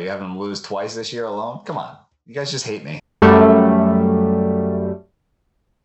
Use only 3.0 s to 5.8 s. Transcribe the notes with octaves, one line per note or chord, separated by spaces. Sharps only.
F#2 G3 A3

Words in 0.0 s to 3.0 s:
You have them lose twice this year alone. Come on, you guys just hate me.